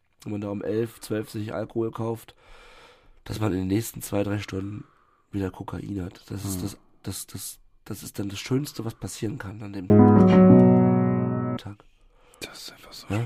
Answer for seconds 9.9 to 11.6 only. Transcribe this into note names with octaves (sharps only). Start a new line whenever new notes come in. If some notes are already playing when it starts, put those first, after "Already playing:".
Already playing: G#2 G#3 F4
B3
F#3
F#3
B2